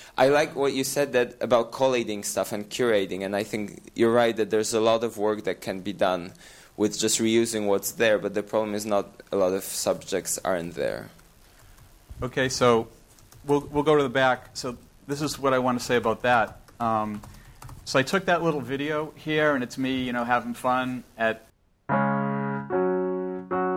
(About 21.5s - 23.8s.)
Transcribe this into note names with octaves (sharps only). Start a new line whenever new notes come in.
C#3 G#3 C#4
F#3 C#4 F#4
F#3 C#4 F#4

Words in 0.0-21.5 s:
I like what you said that about collating stuff and curating, and I think you're right that there's a lot of work that can be done with just reusing what's there, but the problem is not a lot of subjects aren't there. Okay, so we'll, we'll go to the back. So this is what I want to say about that. Um, so I took that little video here, and it's me, you know, having fun at,